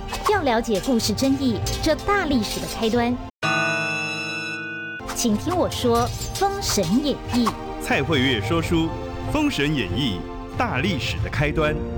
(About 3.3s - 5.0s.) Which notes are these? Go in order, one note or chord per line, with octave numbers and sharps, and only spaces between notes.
A2 D#3 E3 E6 F#6 D#7 F7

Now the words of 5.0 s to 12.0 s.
请听我说《封神演义》。蔡慧月说书，《封神演义》大历史的开端，